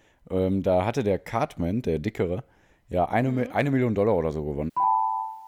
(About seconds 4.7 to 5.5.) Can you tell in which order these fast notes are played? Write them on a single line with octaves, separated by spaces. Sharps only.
B5 G5 A5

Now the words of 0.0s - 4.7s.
Ähm, da hatte der Cartman, der Dickere, Ja, eine, Mhm. Eine Million Dollar oder so gewonnen.